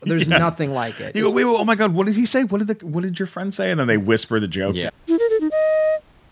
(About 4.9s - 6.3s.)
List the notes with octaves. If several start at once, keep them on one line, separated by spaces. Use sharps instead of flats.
E4
A#4
A4
D#4
D#5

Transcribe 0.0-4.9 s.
There's nothing like it. You go, wait, wait, oh my god, what did he say? What did the what did your friend say? And then they whisper the joke Yeah.